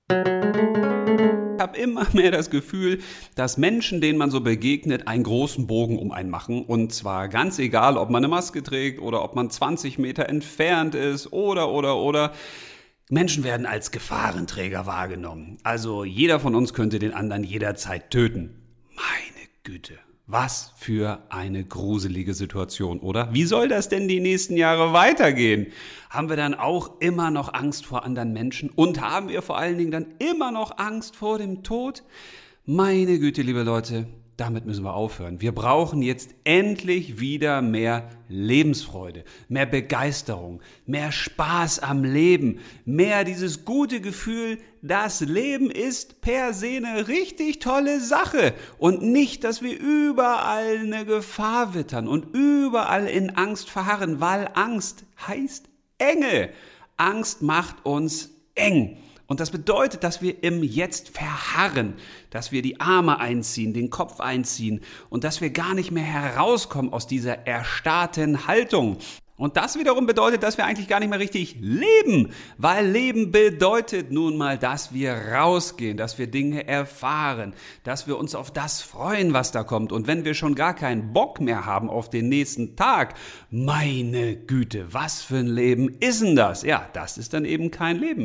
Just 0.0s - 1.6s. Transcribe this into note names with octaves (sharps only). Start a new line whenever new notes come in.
F#3
F#3
G#3
G#3 A3
G#3
C#4
B3
A3
G#3 A3